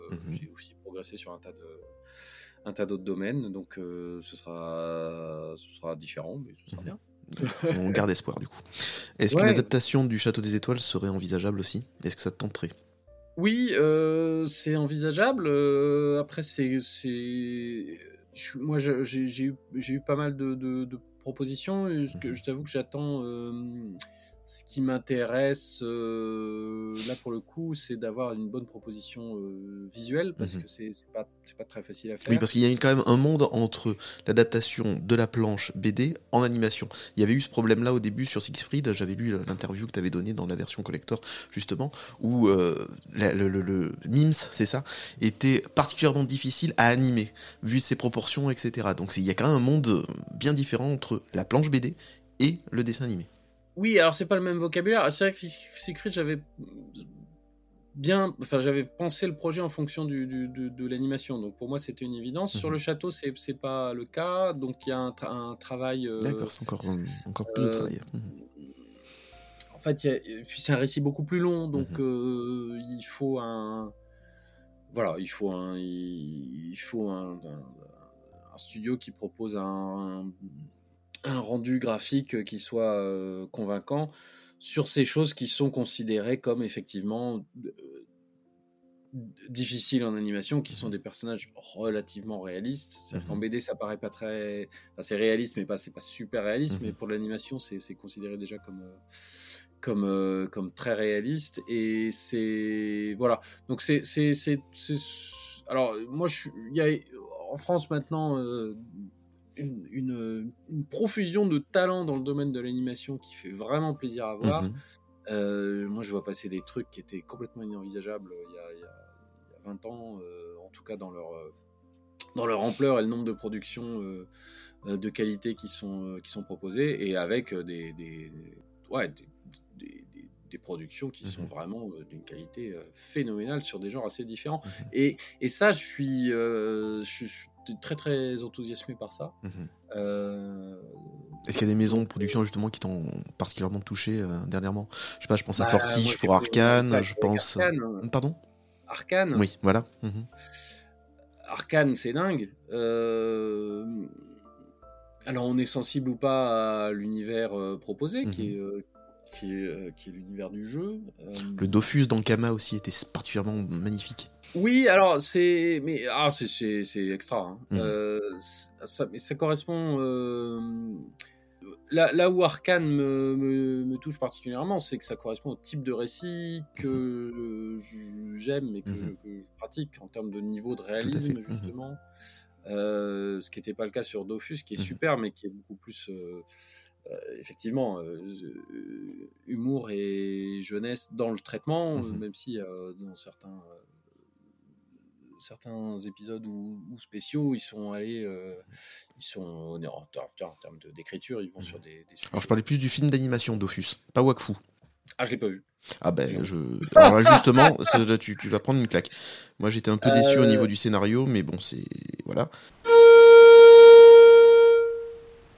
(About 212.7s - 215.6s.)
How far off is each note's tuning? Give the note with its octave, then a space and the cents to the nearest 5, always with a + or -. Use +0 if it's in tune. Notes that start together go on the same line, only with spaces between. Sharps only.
A#4 -10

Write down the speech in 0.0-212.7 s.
Mhm. J'ai aussi progressé sur un tas de un tas d'autres domaines, donc ce sera ce sera différent, mais ce sera Mhm. bien. On garde espoir du coup. Est-ce Ouais. qu'une adaptation du Château des Étoiles serait envisageable aussi? Est-ce que ça te tenterait? Oui, c'est envisageable. après, c'est, c'est, je- moi, je- j'ai, eu, pas mal de, de- de propositions. que- Mhm. je t'avoue que j'attends. Ce qui m'intéresse euh, là pour le coup, c'est d'avoir une bonne proposition euh, visuelle parce Mhm. que c'est, pas, pas très facile à faire. Oui, parce qu'il y a quand même un monde entre l'adaptation de la planche BD en animation. Il y avait eu ce problème-là au début sur Siegfried, j'avais lu l'interview que tu avais donnée dans la version collector, justement, où euh, la- le, le- le Mims, c'est ça, était particulièrement difficile à animer, vu ses proportions, etc. Donc il y a quand même un monde bien différent entre la planche BD et le dessin animé. Oui, alors c'est pas le même vocabulaire. C'est vrai que Siegfried, j'avais bien, enfin j'avais pensé le projet en fonction du, du- du- de l'animation. Donc pour moi c'était une évidence. Sur Mhm. le château, c'est c'est pas le cas. Donc il y a un, tra- un travail. euh, D'accord, c'est encore, euh, encore plus de euh, travail. Mhm. En fait, il y a- et puis c'est un récit beaucoup plus long, donc Mhm. il faut un, voilà, il faut un, il il faut un, un- un studio qui propose un, un rendu graphique qui soit euh, convaincant sur ces choses qui sont considérées comme effectivement euh, difficiles en animation, qui sont des personnages relativement réalistes. C'est-à-dire qu'en Mhm. BD, ça paraît pas très, enfin, c'est réaliste, mais pas, c'est pas super réaliste. Mhm. Mais pour l'animation, c'est c'est considéré déjà comme euh, comme, euh, comme très réaliste. Et c'est. Voilà. Donc, c'est. c'est- c'est- c'est- Alors, moi, je suis- il y a en France maintenant euh, une, une- une profusion de talents dans le domaine de l'animation qui fait vraiment plaisir à voir. Mhm. Euh, moi, je vois passer des trucs qui étaient complètement inenvisageables il y a, il y a- il y a 20 ans, euh, en tout cas dans leur, euh, dans leur ampleur et le nombre de productions euh, de qualité qui sont, qui sont proposées, et avec des, des, ouais, des, des- des- des productions qui sont Mhm. vraiment d'une qualité phénoménale sur des genres assez différents. Mhm. Et, et ça, je suis, je, suis très très enthousiasmé par ça. Mhm. Euh, Est-ce qu'il y a des maisons de production justement qui t'ont particulièrement touché euh, dernièrement? Je sais pas, je pense à bah, Fortige moi, pour Arkane, je pense. Arkane, hein. Pardon? Arkane. Oui, voilà. Mhm. Arkane, c'est dingue. Euh, Alors, on est sensible ou pas à l'univers euh, proposé, qui Mhm. est, euh, qui est, euh, qui est l'univers du jeu. Euh, Le Dofus d'Ankama aussi était particulièrement magnifique. Oui, alors c'est mais ah c'est c'est c'est extra. hein. Mhm. Euh, ça mais ça correspond euh, là là où Arkane me, me, me touche particulièrement, c'est que ça correspond au type de récit que je- j'aime et que, Mhm. que je pratique en termes de niveau de réalisme Mhm. justement. Euh, ce qui n'était pas le cas sur Dofus, qui est super, mais qui est beaucoup plus euh, effectivement euh, humour et jeunesse dans le traitement, Mhm. même si euh, dans certains certains épisodes ou, ou spéciaux, ils sont allés, ils sont en, en, en termes d'écriture, ils vont sur des, des Alors je parlais plus du film d'animation Dofus, pas Wakfu. Ah, je l'ai pas vu. Ah ben je. Alors là justement, là, tu, tu vas prendre une claque. Moi j'étais un peu déçu au Euh. niveau du scénario, mais bon c'est voilà.